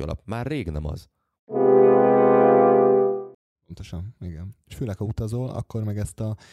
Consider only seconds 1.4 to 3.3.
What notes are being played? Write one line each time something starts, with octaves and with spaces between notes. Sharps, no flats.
C3 G#3 B3 F4 G4